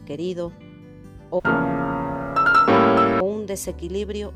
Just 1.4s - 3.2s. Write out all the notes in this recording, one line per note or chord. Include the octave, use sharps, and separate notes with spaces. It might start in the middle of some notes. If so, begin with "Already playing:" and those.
E2 C#3 F3 A#3 C#4 F6
E6
F6
E6
A2 G3 A#3 C#4
E6